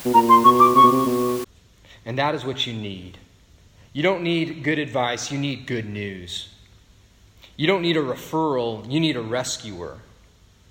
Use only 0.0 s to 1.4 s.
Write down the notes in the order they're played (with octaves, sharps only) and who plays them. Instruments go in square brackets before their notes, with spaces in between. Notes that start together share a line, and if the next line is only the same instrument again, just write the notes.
[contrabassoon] B2
[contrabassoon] A#2 [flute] A#5
[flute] C6
[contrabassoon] B2 [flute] C#6
[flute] D6
[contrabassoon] C3 [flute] C#6
[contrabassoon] B2
C3
B2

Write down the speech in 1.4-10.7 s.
And that is what you need. You don't need good advice, you need good news. You don't need a referral, you need a rescuer.